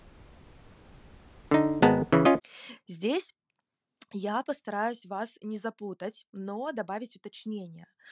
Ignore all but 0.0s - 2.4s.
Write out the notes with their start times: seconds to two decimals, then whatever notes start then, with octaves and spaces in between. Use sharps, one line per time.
1.51 D3 D#4
1.82 G#1 G#3 B3 A5 A#5
2.12 C#3 E3
2.25 C#4 F4 D#5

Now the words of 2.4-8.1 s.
Здесь я постараюсь вас не запутать, но добавить уточнение.